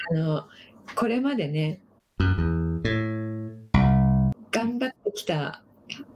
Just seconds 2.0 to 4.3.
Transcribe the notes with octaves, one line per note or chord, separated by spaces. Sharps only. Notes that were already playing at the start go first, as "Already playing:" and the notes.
F#2
E2
A2
C2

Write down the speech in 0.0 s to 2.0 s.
あの、これまでね、